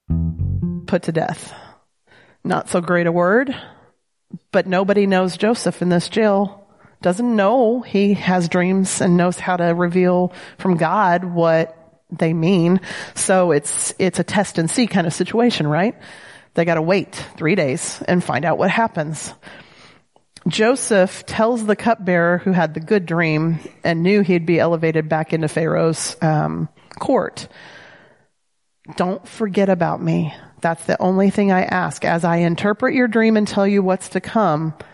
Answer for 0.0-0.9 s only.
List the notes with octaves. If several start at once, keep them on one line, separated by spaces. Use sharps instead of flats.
E2
F#1
F3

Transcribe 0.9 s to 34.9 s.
put to death. Not so great a word, but nobody knows Joseph in this jail. Doesn't know he has dreams and knows how to reveal from God what they mean. So it's, it's a test and see kind of situation, right? They gotta wait three days and find out what happens. Joseph tells the cupbearer who had the good dream and knew he'd be elevated back into Pharaoh's um, court don't forget about me. That's the only thing I ask. As I interpret your dream and tell you what's to come,